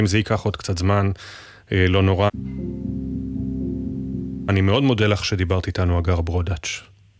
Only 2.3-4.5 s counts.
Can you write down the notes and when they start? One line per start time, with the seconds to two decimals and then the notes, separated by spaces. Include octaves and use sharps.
2.33 C2
2.58 A#2 F3
2.84 C2
3.09 A#2 F3
3.35 C2
3.60 A#2 F3
3.86 C2
4.11 A#2 F3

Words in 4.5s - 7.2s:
אני מאוד מודה לך שדיברת איתנו, הגר ברודאץ'.